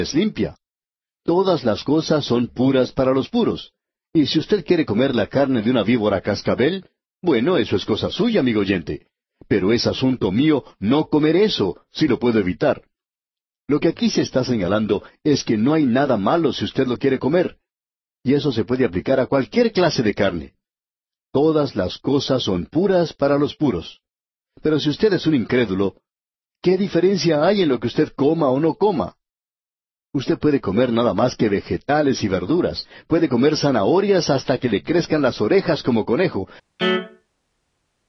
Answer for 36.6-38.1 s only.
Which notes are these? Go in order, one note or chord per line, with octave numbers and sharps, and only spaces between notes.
F#3 A3